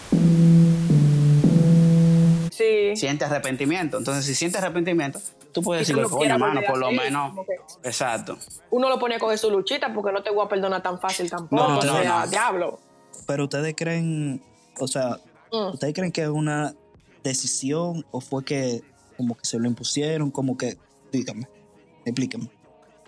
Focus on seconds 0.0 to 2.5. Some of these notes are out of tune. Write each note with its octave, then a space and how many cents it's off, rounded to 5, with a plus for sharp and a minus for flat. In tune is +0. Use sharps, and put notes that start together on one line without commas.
E3 +20
D3 -5
E3 +10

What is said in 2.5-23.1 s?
Sí. Siente arrepentimiento. Entonces, si siente arrepentimiento, tú puedes decirle, coño, mano, por lo menos. que- Exacto. Uno lo pone a coger su luchita porque no te voy a perdonar tan fácil tampoco. No, o sea, no. diablo. Pero ustedes creen, o sea, Mm. ¿ustedes creen que es una decisión o fue que como que se lo impusieron? Como que, dígame, explíquenme.